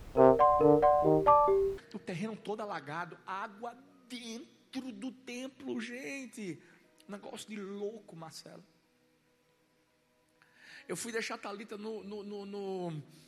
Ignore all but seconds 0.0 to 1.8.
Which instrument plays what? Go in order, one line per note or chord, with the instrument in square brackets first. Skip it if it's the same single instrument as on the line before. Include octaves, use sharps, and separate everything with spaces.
[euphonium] C3 [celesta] A#4
[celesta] D5 F#5 C6
[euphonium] D3 [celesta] A#4
[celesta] D5 F#5 C6
[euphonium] D#3 [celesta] G4
[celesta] D5 A5 D6
G4